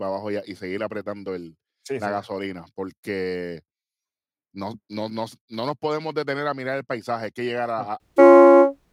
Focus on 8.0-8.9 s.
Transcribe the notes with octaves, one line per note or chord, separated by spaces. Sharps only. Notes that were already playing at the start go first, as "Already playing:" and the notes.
C#4 F4